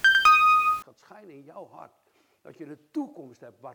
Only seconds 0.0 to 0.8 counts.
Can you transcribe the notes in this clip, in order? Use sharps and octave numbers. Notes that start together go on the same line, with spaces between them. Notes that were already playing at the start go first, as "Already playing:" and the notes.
G6
G6
D#6